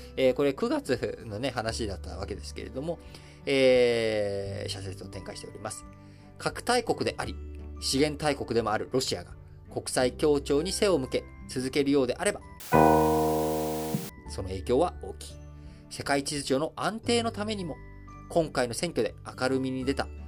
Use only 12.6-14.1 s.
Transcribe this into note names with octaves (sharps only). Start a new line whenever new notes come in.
D#2 B4 F#5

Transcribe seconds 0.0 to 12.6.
え、これ9月のね、話だったわけですけれども、えー、社説を展開しております。核大国であり、資源大国でもあるロシアが国際協調に背を向け続けるようであれば、